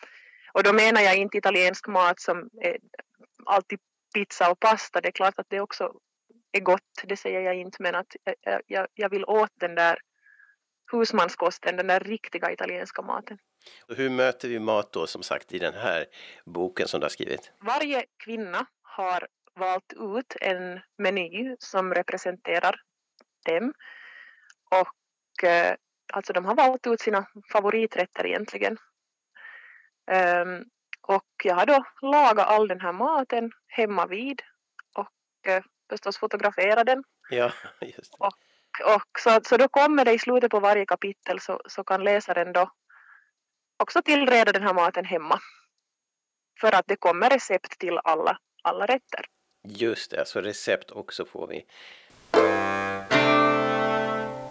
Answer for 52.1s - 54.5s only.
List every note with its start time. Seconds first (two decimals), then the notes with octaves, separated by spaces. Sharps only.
52.34 G2 E4 A4 C5
53.11 C3 A3 C4 D4